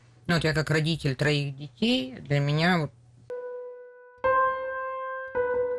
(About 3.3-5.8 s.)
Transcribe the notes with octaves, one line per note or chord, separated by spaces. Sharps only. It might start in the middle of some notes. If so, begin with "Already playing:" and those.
Already playing: B4
C5
B4
B4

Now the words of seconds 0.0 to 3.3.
ну, вот я как родитель троих детей, для меня вот,